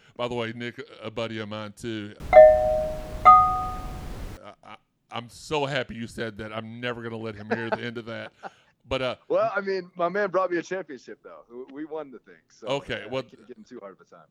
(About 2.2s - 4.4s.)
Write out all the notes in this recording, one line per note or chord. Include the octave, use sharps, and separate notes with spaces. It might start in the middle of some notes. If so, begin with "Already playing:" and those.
D#5 F#5
F#5 D#6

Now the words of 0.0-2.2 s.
By the way, Nick, a buddy of mine too.